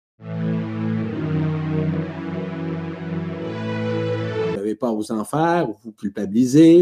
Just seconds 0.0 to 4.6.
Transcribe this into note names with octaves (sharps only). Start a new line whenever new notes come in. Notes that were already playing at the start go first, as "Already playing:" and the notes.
A2 E3
F#2 D#3
F#2 E3
F#2 E3
A2 E3 B4
F#2 E3 A4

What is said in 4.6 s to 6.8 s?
n'avez pas à vous en faire, ou vous culpabiliser,